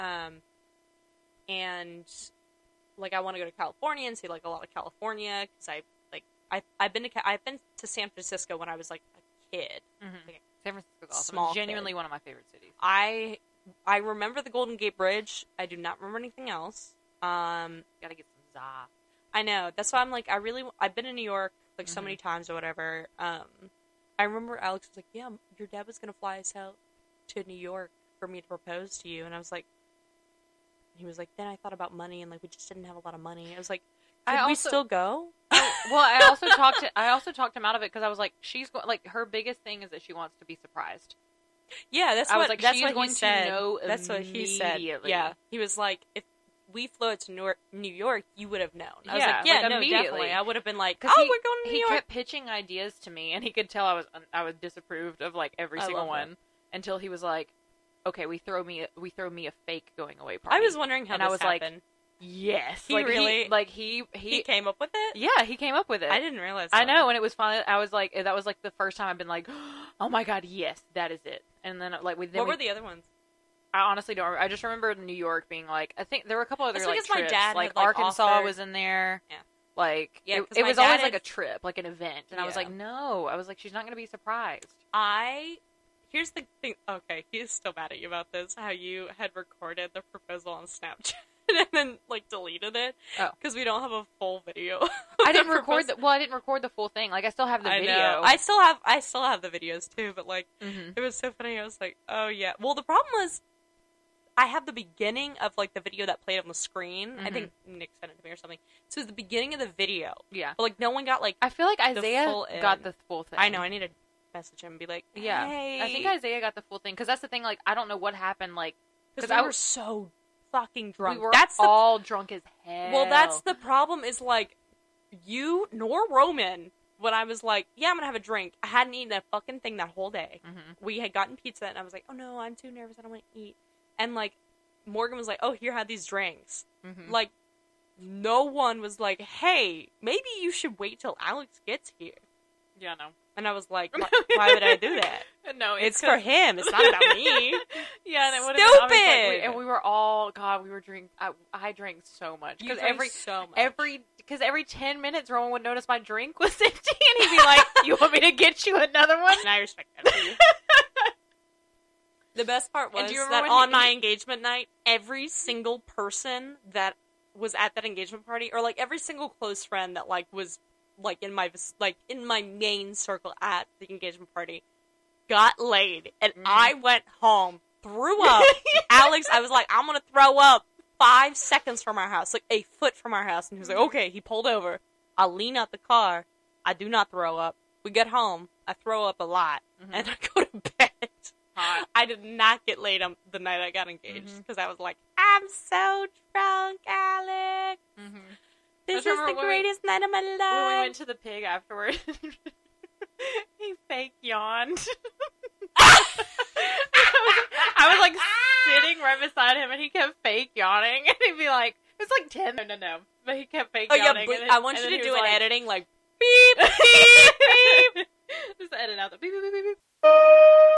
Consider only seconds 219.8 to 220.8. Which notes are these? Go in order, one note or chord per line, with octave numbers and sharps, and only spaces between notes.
D#5